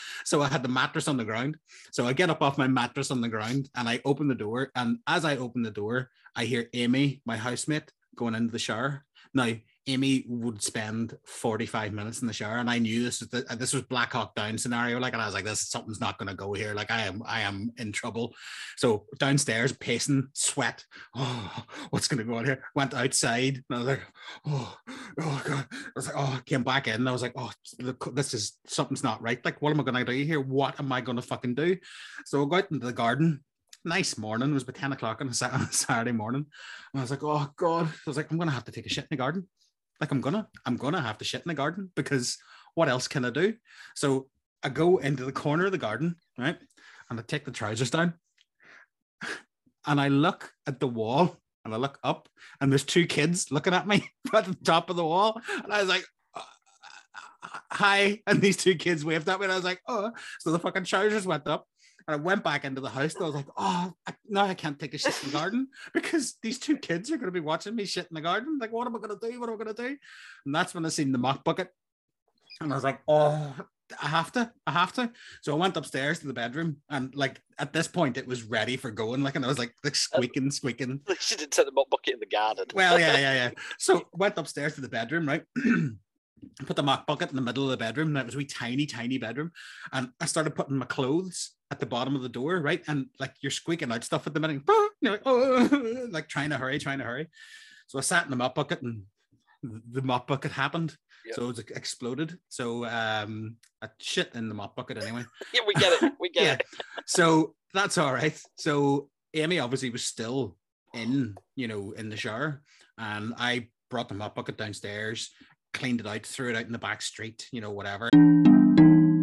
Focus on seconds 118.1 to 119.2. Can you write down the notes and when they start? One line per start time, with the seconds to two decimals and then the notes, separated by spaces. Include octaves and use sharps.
118.13 E3 D4
118.45 G3 B3 D4
118.78 E3 D#4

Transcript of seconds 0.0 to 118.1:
So I had the mattress on the ground. So I get up off my mattress on the ground and I open the door. And as I open the door, I hear Amy, my housemate, going into the shower. Now, Amy would spend 45 minutes in the shower, and I knew this was the, uh, this was Black Hawk Down scenario. Like, and I was like, "This something's not going to go here. Like, I am I am in trouble." So downstairs, pacing, sweat. Oh, what's going to go on here? Went outside, and I was like, "Oh, oh god!" I was like, "Oh," came back in, and I was like, "Oh, this is something's not right. Like, what am I going to do here? What am I going to fucking do?" So I go out into the garden nice morning. It was about 10 o'clock on a Saturday morning. And I was like, oh God. I was like, I'm gonna have to take a shit in the garden. Like I'm gonna, I'm gonna have to shit in the garden because what else can I do? So I go into the corner of the garden, right? And I take the trousers down. And I look at the wall and I look up and there's two kids looking at me at the top of the wall. And I was like, uh, hi. And these two kids waved at me. And I was like, oh, so the fucking trousers went up. And I went back into the house and I was like, oh, I, now I can't take a shit in the garden because these two kids are going to be watching me shit in the garden. Like, what am I going to do? What am I going to do? And that's when I seen the mop bucket. And I was like, oh, I have to, I have to. So I went upstairs to the bedroom, and like at this point, it was ready for going. Like, and I was like, like squeaking, squeaking. She didn't set the mop bucket in the garden. Well, yeah, yeah, yeah. So went upstairs to the bedroom, right? put the mop bucket in the middle of the bedroom. And it was a wee tiny, tiny bedroom. And I started putting my clothes at the bottom of the door, right? And like you're squeaking out stuff at the minute, you're like, oh, like trying to hurry, trying to hurry. So I sat in the mop bucket and the mop bucket happened. Yep. So it exploded. So um, I shit in the mop bucket anyway. yeah, we get it. We get yeah. it. so that's all right. So Amy obviously was still in, you know, in the shower, and I brought the mop bucket downstairs cleaned it out, threw it out in the back street, you know, whatever.